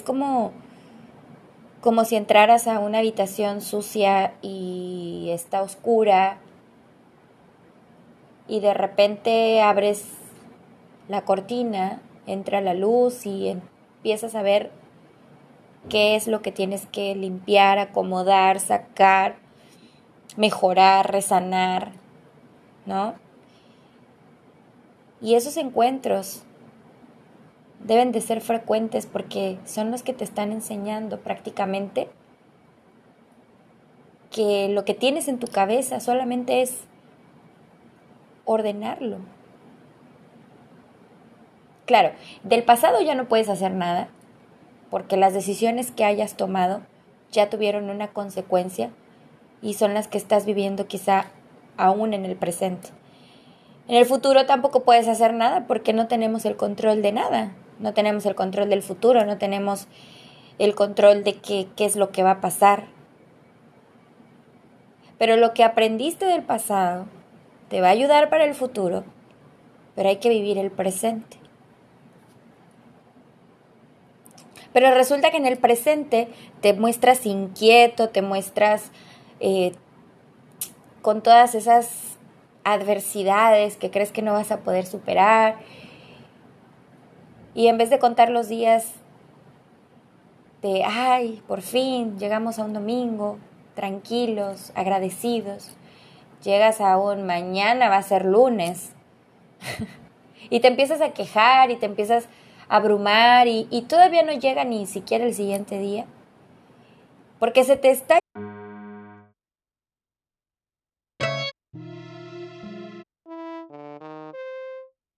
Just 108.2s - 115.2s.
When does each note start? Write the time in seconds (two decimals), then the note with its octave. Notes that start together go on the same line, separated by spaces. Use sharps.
108.35 G#2
111.21 C#3 C#5 E5
111.73 B2 E3 D#4 F4 E5
112.63 F#3 G#3
113.26 E4
113.70 D3
114.01 D#3
114.33 C5